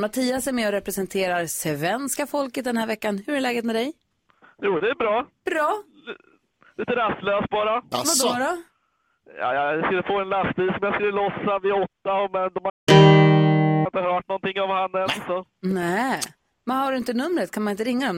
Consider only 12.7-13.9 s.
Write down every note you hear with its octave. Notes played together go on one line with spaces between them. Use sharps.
D#3 G3